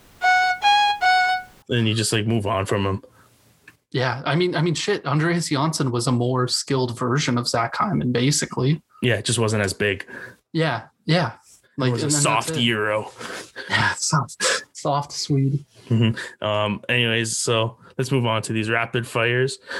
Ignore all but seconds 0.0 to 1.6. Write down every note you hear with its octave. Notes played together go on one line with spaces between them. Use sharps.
F#5
G#5
F#5